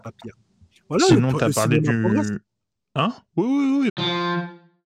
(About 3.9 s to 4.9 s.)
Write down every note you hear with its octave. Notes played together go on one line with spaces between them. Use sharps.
F3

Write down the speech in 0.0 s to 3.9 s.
pas pire. Voilà, Sinon, t'as le parlé du. progresse. Hein? Oui, oui, oui.